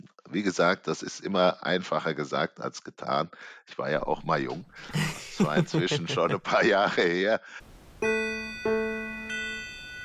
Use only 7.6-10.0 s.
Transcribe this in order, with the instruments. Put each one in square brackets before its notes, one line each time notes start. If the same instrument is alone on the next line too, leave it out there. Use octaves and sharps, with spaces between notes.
[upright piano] A3 [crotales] F#6 B6 D#7
[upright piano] A3
[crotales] F#6 B6 E7 G7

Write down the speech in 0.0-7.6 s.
wie gesagt, das ist immer einfacher gesagt als getan. Ich war ja auch mal jung. Das war inzwischen schon ein paar Jahre her.